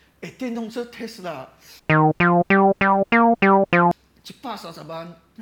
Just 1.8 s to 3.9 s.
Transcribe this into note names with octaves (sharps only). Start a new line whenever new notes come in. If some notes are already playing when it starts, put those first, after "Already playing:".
D#3
F3
G3
G3
A#3
G3
F3